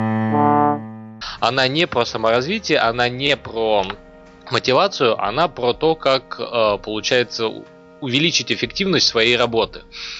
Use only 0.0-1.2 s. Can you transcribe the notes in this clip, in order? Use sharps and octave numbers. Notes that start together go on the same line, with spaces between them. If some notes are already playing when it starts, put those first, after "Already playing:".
Already playing: A2
D3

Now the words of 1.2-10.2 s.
Она не про саморазвитие, она не про мотивацию, она про то, как, а, получается, увеличить эффективность своей работы.